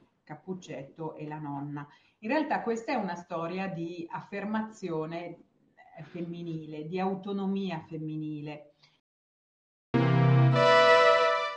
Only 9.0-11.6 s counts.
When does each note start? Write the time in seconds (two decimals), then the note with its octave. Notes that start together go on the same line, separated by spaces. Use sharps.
9.94 C3 E3 A#3
10.56 B4 D5 E5